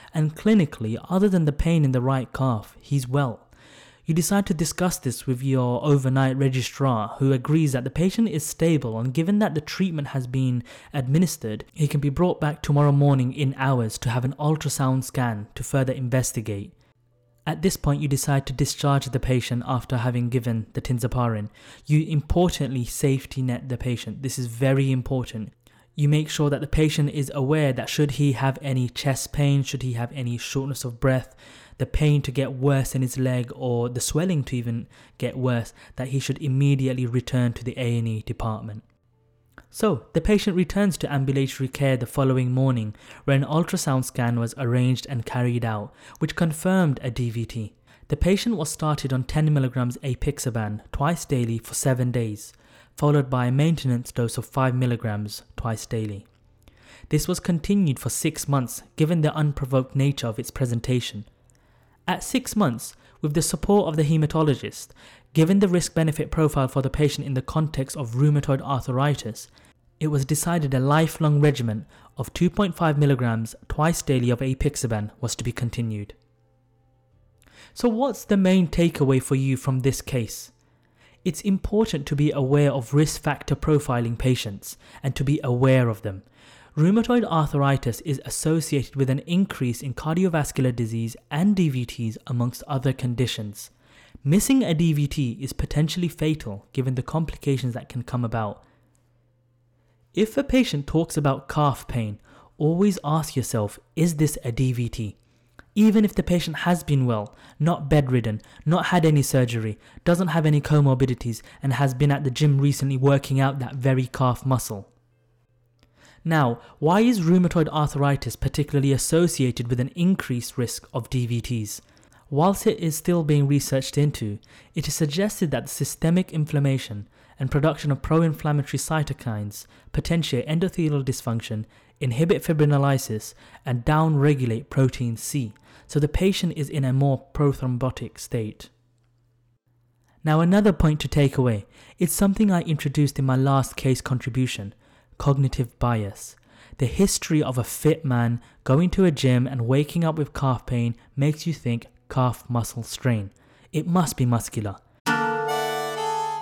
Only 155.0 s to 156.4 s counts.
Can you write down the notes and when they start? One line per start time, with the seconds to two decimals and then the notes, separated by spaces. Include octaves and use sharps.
155.06 D3 A#3 D4
155.48 E4 D5 F#5
155.97 G#4 A4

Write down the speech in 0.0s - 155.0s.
and clinically, other than the pain in the right calf, he's well. You decide to discuss this with your overnight registrar, who agrees that the patient is stable and given that the treatment has been administered, he can be brought back tomorrow morning in hours to have an ultrasound scan to further investigate. At this point, you decide to discharge the patient after having given the tinzaparin. You importantly safety net the patient. This is very important. You make sure that the patient is aware that should he have any chest pain, should he have any shortness of breath, the pain to get worse in his leg or the swelling to even get worse, that he should immediately return to the A&E department. So, the patient returns to ambulatory care the following morning, where an ultrasound scan was arranged and carried out, which confirmed a DVT. The patient was started on 10mg apixaban twice daily for 7 days, followed by a maintenance dose of 5mg twice daily. This was continued for 6 months given the unprovoked nature of its presentation. At 6 months, with the support of the hematologist, given the risk benefit profile for the patient in the context of rheumatoid arthritis, it was decided a lifelong regimen of 2.5 milligrams twice daily of apixaban was to be continued. So, what's the main takeaway for you from this case? It's important to be aware of risk factor profiling patients and to be aware of them. Rheumatoid arthritis is associated with an increase in cardiovascular disease and DVTs amongst other conditions. Missing a DVT is potentially fatal given the complications that can come about. If a patient talks about calf pain, always ask yourself is this a DVT? Even if the patient has been well, not bedridden, not had any surgery, doesn't have any comorbidities, and has been at the gym recently working out that very calf muscle. Now, why is rheumatoid arthritis particularly associated with an increased risk of DVTs? Whilst it is still being researched into, it is suggested that the systemic inflammation and production of pro inflammatory cytokines potentiate endothelial dysfunction, inhibit fibrinolysis, and downregulate protein C, so the patient is in a more prothrombotic state. Now, another point to take away it's something I introduced in my last case contribution cognitive bias. The history of a fit man going to a gym and waking up with calf pain makes you think calf muscle strain. It must be muscular.